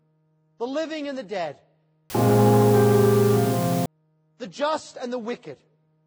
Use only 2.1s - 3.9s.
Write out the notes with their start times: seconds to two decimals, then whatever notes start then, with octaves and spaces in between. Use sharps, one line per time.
2.14 A#2 G#3 C4 G#4
2.73 G4
3.32 C3 F3 C4